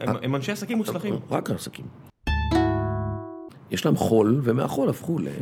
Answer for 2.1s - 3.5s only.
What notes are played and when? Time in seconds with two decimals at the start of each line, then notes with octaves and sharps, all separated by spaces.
2.27 D2 G#2 A5
2.51 E4 F#4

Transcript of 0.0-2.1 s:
הם אנשי עסקים מוצלחים. רק עסקים.